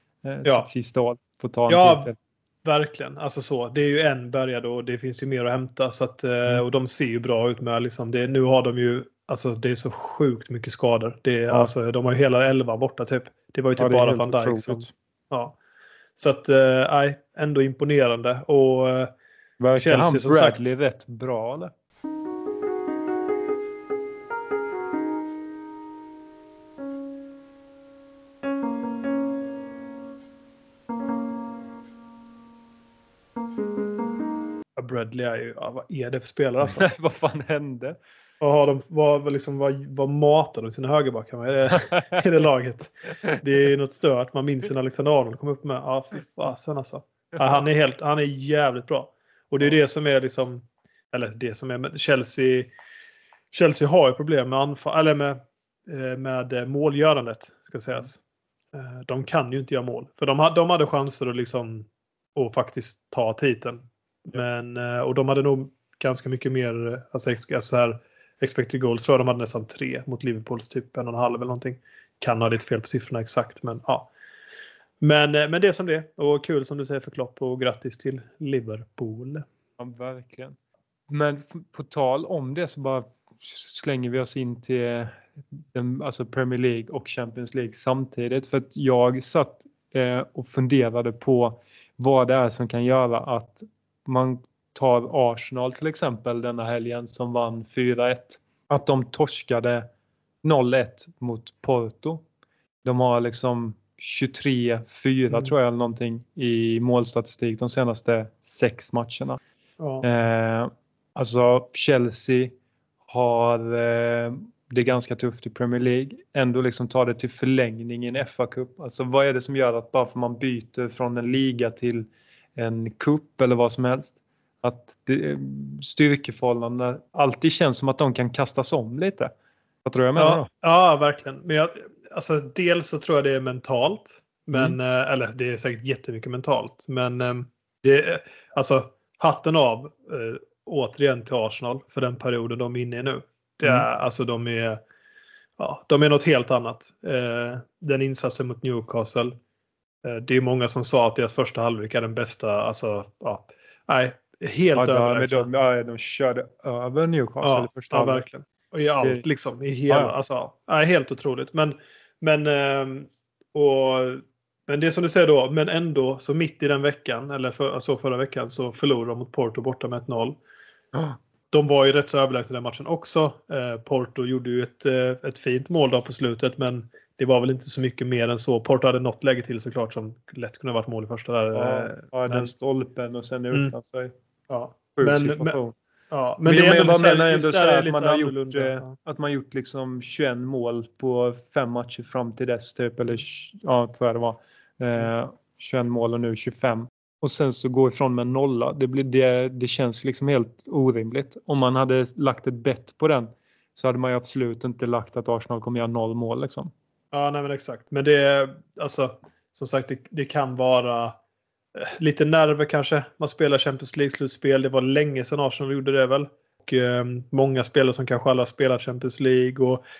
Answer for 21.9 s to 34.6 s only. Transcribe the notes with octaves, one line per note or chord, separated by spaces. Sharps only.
D#4
F#4
G#4
G#4
F#4
D#4
F#4
G#4
G#4
G#4
A#4
G#4
F#4
D#4
C#4
C#4
A#3
A#3
C#4
A#3
C#4
A#3
A#3
G#3
G#3
A#3
D#4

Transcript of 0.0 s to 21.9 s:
eh, ja. sitt sista år får ta en ja, titel. Verkligen, alltså så. Det är ju en bärgad och det finns ju mer att hämta. Så att, eh, mm. Och de ser ju bra ut med liksom, det, nu har de ju, alltså det är så sjukt mycket skador. Det är, ja. alltså, de har ju hela elva borta typ. Det var ju typ ja, bara van Dijk som, ja. Så att, eh, nej, äh, ändå imponerande. Och äh, Verkar han Bradley sagt, rätt bra eller?